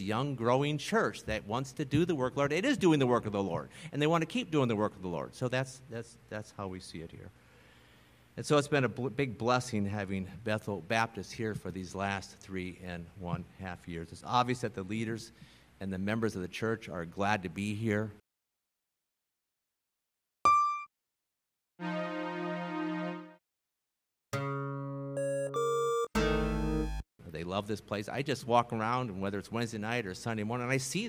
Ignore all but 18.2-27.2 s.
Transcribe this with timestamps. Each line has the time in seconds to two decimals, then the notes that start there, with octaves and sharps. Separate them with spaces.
20.45 D6
21.79 F3 D#4
24.33 C#3
25.17 C#5
25.54 A#4 D6
26.15 G#1 E2 D#3 A3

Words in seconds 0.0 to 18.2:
young, growing church that wants to do the work, Lord. It is doing the work of the Lord, and they want to keep doing the work of the Lord. So that's, that's, that's how we see it here. And so it's been a bl- big blessing having Bethel Baptist here for these last three and one half years. It's obvious that the leaders and the members of the church are glad to be here.